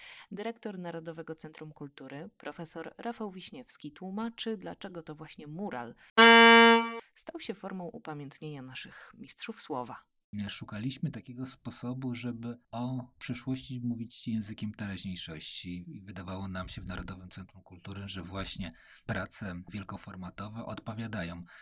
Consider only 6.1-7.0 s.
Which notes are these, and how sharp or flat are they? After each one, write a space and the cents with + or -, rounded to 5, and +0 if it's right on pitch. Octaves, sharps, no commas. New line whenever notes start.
A#3 -20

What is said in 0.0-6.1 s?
Dyrektor Narodowego Centrum Kultury, profesor Rafał Wiśniewski, tłumaczy, dlaczego to właśnie mural